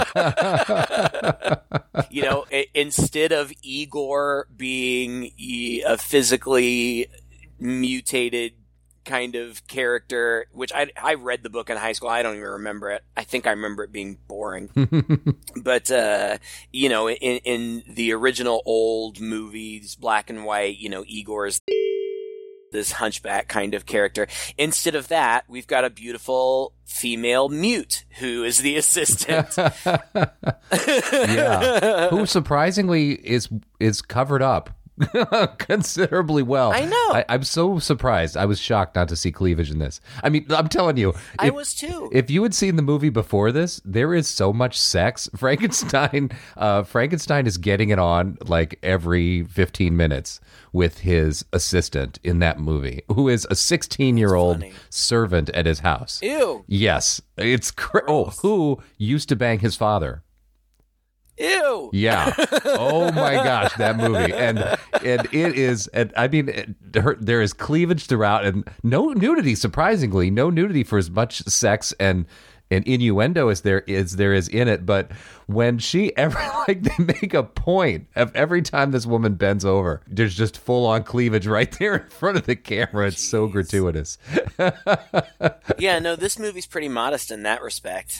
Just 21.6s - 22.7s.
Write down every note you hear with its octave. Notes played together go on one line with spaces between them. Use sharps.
G4 A4